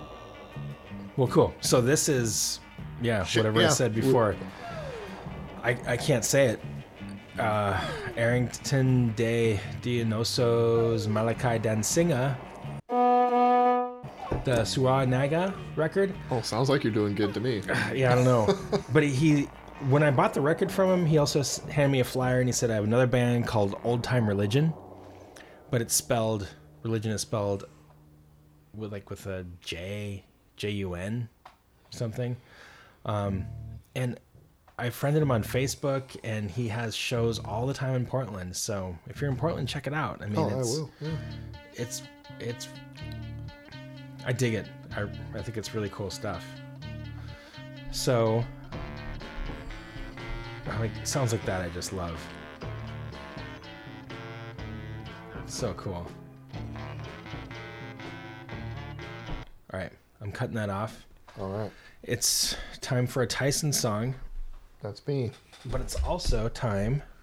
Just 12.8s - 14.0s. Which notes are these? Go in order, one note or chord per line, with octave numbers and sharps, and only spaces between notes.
B3
B3